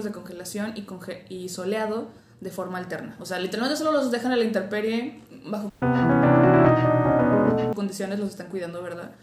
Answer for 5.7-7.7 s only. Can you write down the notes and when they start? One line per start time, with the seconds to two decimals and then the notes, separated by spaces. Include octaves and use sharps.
5.82 C3 B3
5.96 B3
6.02 E3
6.09 C#4
6.23 C3 D4
6.33 E4
6.43 E3 F#4
6.54 E4
6.64 B2 D#4
6.85 D4
7.05 B2 C#4
7.19 B3
7.32 G#3
7.46 B2 A3